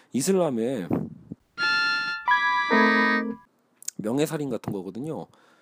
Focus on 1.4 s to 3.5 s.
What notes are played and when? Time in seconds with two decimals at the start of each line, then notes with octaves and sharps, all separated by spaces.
1.59 A5 F6
2.28 B5 D6 G#6 B6
2.71 A3 C4 D#4 A#4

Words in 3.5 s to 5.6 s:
명예살인 같은 거거든요.